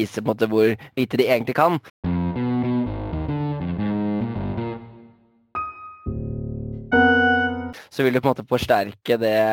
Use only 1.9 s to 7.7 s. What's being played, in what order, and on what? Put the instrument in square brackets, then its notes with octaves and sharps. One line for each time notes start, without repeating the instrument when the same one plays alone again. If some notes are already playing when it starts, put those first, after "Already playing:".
[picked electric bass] F2
B2
B2
G#1
D#2
D3
F2
G#2
A#2
G1
A#2
[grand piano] D#6 D#7
D1
[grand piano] F2 B3 A#4 [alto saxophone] F#5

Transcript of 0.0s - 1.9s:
vise på en måte, hvor lite de egentlig kan,